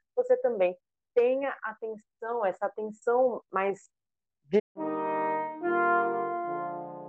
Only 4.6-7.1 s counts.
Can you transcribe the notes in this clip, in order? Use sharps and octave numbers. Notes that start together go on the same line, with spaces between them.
D3 G3 A#3 D#4
D3 G3 A#3 F4
F4
D3 F3 G#3